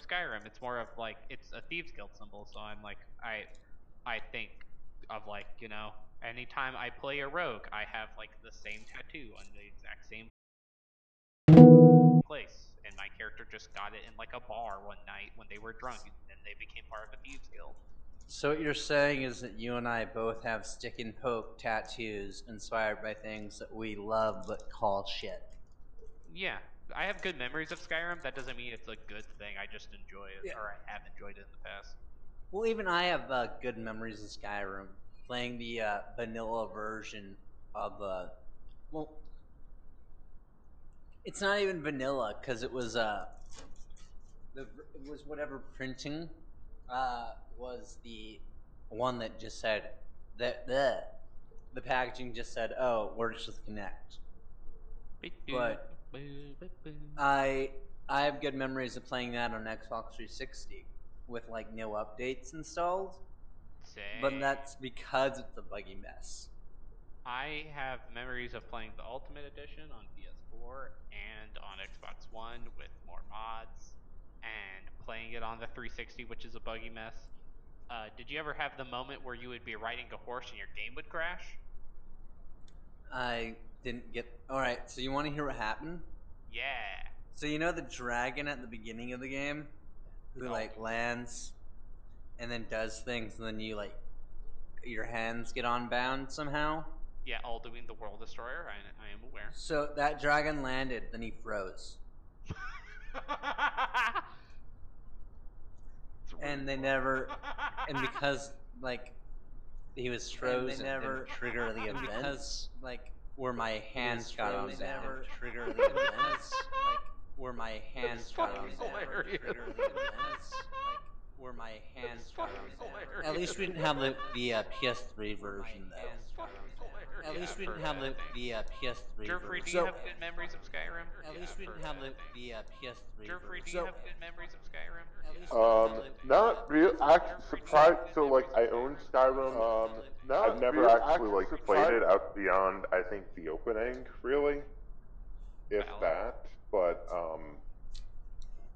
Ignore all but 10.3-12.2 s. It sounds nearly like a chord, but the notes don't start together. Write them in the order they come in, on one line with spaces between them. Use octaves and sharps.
D#3 E3 B3